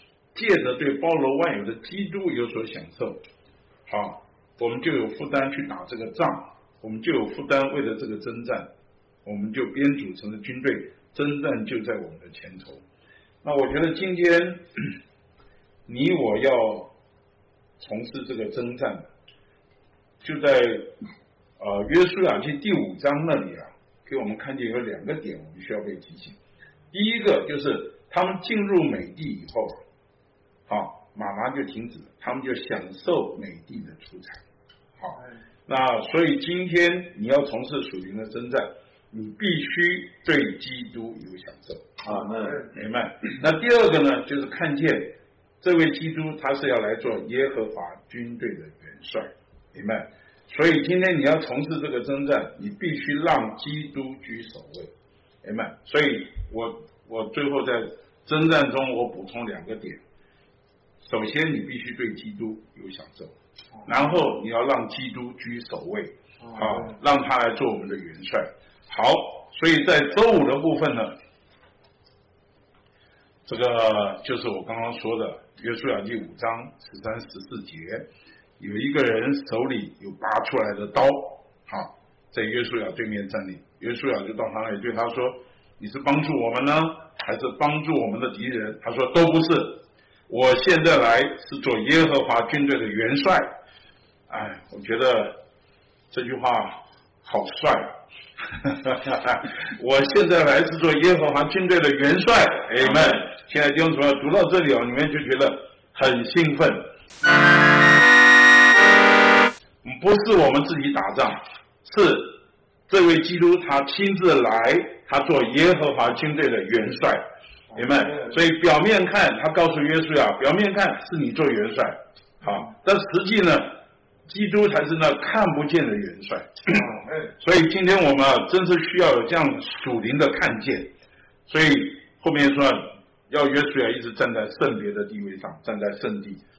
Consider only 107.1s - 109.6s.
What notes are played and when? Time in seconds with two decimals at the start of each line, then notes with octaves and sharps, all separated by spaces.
107.23 D3 F3 A3 F#6
107.42 G6
107.60 G#6
107.79 A#6
107.97 B3 D4 F4
108.72 G#3 B3 D4 G4 A#4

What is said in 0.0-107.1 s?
借着对包罗万有的基督有所享受，好，我们就有负担去打这个仗。我们就有负担，为了这个征战，我们就编组成了军队，征战就在我们的前头。那我觉得今天你我要从事这个征战，就在呃约书亚记第五章那里啊，给我们看见有两个点，我们需要被提醒。第一个就是他们进入美地以后，好，马马就停止了，他们就享受美地的出产。好，那所以今天你要从事属灵的征战，你必须对基督有享受。啊，那明白。那第二个呢，就是看见这位基督他是要来做耶和华军队的元帅，明白。所以今天你要从事这个征战，你必须让基督居首位，明白。所以我我最后在征战中，我补充两个点。首先，你必须对基督有享受，然后你要让基督居首位，好，让他来做我们的元帅。好，所以在周五的部分呢，这个就是我刚刚说的《约书亚记》五章十三十四节，有一个人手里有拔出来的刀，好，在约书亚对面站立，约书亚就到他那里对他说：“你是帮助我们呢，还是帮助我们的敌人？”他说：“都不是。”我现在来是做耶和华军队的元帅，哎，我觉得这句话好帅。我现在来是做耶和华军队的元帅，哎们，现在弟兄姊妹读到这里哦，你们就觉得很兴奋。